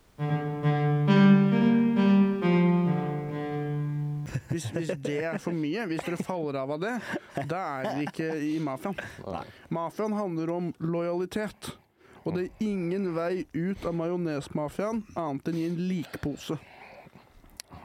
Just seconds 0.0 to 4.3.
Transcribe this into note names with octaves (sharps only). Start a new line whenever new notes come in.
D3
D3
G3
A#3
G3
F3
D3
D3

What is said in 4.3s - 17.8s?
Hvis, hvis det er for mye, hvis dere faller av av det, da er dere ikke i mafiaen. Mafiaen handler om lojalitet. Og det er ingen vei ut av majonesmafiaen annet enn i en likpose.